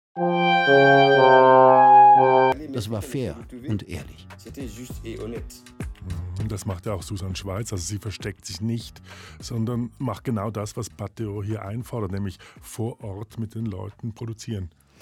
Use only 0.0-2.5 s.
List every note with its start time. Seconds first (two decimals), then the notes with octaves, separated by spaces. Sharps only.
0.17 F3 G5
0.67 C#3
1.17 C3
1.66 G#5
2.16 C3 G5